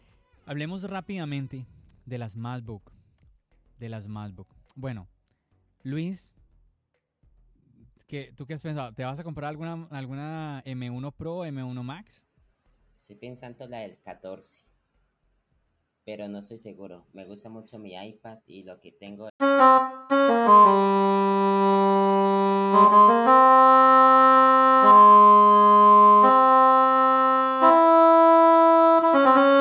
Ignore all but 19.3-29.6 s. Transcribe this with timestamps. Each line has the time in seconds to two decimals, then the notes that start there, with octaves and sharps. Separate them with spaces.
19.41 C#4
19.59 C4
20.11 C#4
20.28 A#3
20.46 G#3
20.64 G3
22.73 G#3
22.91 G#3
23.08 A#3
23.26 C4
24.82 G#3
26.23 C4
27.62 E4
29.02 E4
29.14 C#4
29.25 C4
29.35 C#4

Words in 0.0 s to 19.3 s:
hablemos rápidamente de las MacBook. De las MacBook. Bueno, Luis, ¿qué, ¿tú qué has pensado? ¿Te vas a comprar alguna, alguna M1 Pro, M1 Max? Estoy pensando la del 14. Pero no estoy seguro. Me gusta mucho mi iPad y lo que tengo.